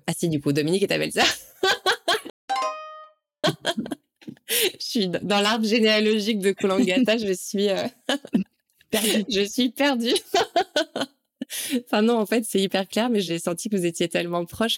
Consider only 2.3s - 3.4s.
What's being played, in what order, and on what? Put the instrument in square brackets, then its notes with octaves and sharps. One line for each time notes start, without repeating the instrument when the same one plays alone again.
[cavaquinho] G5
C6
D#5